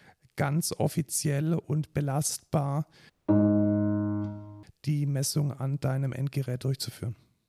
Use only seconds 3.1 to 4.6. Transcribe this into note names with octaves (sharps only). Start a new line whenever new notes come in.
G#2